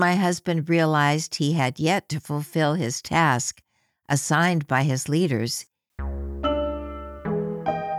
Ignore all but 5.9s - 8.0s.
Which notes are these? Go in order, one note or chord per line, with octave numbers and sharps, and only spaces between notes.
C#2
D4 E6 F#7
E3 G#3 G#4
D#5 G5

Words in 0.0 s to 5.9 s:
my husband realized he had yet to fulfill his task assigned by his leaders,